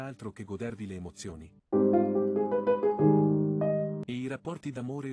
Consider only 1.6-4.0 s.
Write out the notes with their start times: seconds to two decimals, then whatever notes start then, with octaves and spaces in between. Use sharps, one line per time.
1.72 G#2 G3 C4 G4
1.93 F4
2.15 G4
2.36 G#4
2.51 B4
2.67 B4
2.83 G#4
2.98 G#2 D#3 G3 G#4
3.61 D#5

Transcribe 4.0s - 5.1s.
e i rapporti d'amore